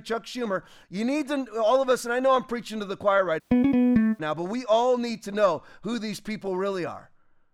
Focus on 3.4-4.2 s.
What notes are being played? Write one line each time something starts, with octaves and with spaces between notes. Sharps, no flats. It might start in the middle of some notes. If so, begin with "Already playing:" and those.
B3
C#4
B3
A3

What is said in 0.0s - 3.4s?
Chuck Schumer. You need to, all of us, and I know I'm preaching to the choir right